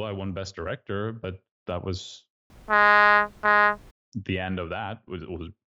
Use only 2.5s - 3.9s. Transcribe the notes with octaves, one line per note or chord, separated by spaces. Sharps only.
G#3
G#3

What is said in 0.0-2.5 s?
I won Best Director, but that was